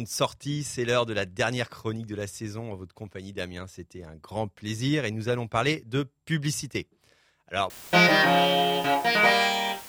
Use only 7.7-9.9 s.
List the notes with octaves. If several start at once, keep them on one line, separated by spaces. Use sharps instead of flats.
F3 G#3
D#3 G3
C#3 F3
C#3
A#3
G#3
G3 A#3